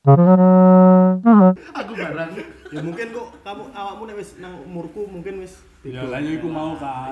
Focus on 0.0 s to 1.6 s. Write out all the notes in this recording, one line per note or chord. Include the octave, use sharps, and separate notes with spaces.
C#3
F3
F#3
F#3
A#3
G#3
F#3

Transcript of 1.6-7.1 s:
Aku barang. ya mungkin kok kamu awakmu nek wis nang umurku mungkin wis Ya lah iku mau kan.